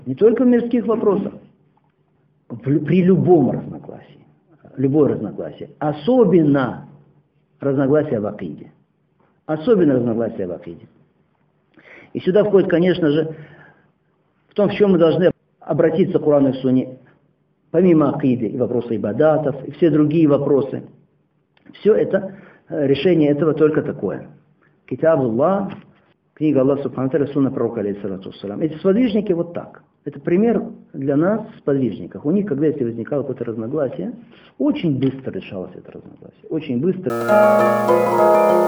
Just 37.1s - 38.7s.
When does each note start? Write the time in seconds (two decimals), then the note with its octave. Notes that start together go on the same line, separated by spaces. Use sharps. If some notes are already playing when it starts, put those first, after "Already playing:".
Already playing: A#2
37.21 F5
37.28 G#3 D5
37.43 C#5
37.59 A#2 D5
37.66 C#5
37.88 F3 B4
38.06 B4
38.11 A#4
38.18 G#3
38.34 D5
38.49 F3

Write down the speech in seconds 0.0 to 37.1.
не только в мирских вопросах. При любом разногласии. Любое разногласие. Особенно разногласия в Акиде. Особенно разногласия в Акиде. И сюда входит, конечно же, в том, в чем мы должны обратиться к Курану и Суне, помимо Акиды, и вопросы ибадатов, и все другие вопросы. Все это, э, решение этого только такое. Китаб Аллах, книга Аллаха Субхану Сунна Пророка, алейхиссалату Эти сподвижники вот так. Это пример для нас, сподвижников. У них, когда если возникало какое-то разногласие, очень быстро решалось это разногласие. Очень быстро